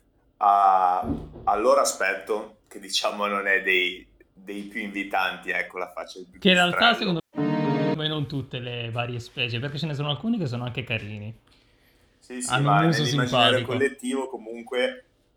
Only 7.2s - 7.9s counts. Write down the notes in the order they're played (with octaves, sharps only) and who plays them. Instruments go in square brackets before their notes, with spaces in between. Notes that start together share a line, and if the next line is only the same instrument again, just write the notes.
[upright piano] D3 [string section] D#3 G3 A#3 D#4
[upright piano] C#3